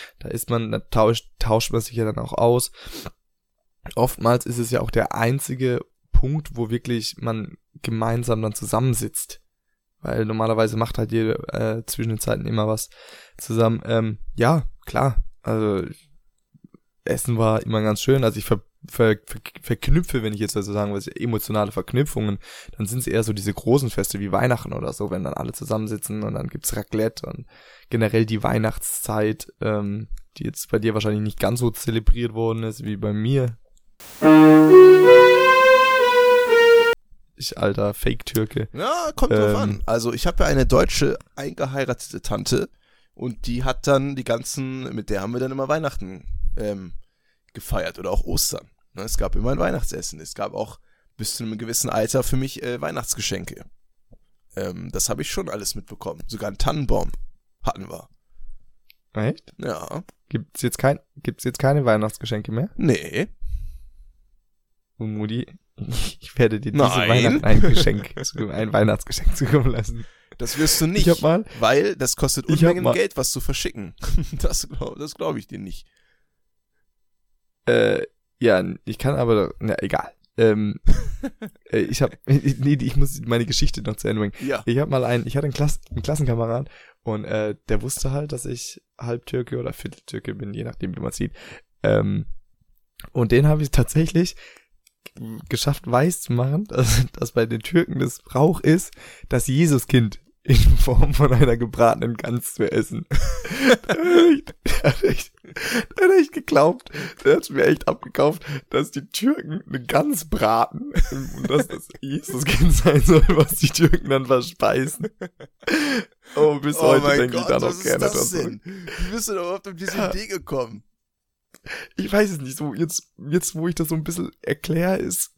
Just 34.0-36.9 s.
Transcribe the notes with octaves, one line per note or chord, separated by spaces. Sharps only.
D#3
F#4
B4
C5
B4
A#4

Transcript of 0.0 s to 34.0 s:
Da ist man, da tauscht, tauscht man sich ja dann auch aus. Oftmals ist es ja auch der einzige Punkt, wo wirklich man gemeinsam dann zusammensitzt. Weil normalerweise macht halt jede äh, zwischen den Zeiten immer was zusammen. Ähm, ja, klar. Also Essen war immer ganz schön. Also ich ver, ver, ver, verknüpfe, wenn ich jetzt also sagen will, emotionale Verknüpfungen, dann sind es eher so diese großen Feste wie Weihnachten oder so, wenn dann alle zusammensitzen und dann gibt's Raclette und generell die Weihnachtszeit, ähm, die jetzt bei dir wahrscheinlich nicht ganz so zelebriert worden ist wie bei mir.